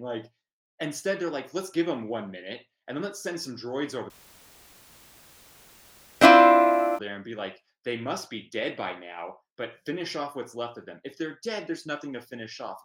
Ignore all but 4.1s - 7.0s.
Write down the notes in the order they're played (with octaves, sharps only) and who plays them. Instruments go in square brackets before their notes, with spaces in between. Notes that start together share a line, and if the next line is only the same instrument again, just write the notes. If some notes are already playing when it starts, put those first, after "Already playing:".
[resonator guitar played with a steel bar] C4 D4 E4 F4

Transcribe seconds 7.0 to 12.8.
there and be like, they must be dead by now, but finish off what's left of them. If they're dead, there's nothing to finish off.